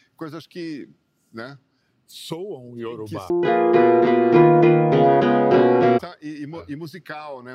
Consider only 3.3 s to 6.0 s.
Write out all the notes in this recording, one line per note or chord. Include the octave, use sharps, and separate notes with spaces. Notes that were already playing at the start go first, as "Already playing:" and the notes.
Already playing: F3
A#3 F4 G#4 B4
B2 A#3 F4 B4
B2 A#3 F4 B4
D#3 A#3 F4 B4
D#3 A#3 F4 B4
C#3 G#3 B3
C#3 G#3 B3
B2 A#3 C#4
B2 A#3 C#4